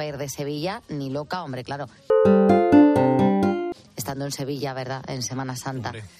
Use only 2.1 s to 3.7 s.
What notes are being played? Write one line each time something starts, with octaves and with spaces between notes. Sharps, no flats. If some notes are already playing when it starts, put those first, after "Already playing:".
Already playing: A4 C5
G3
F4
D4
C3
G3
F4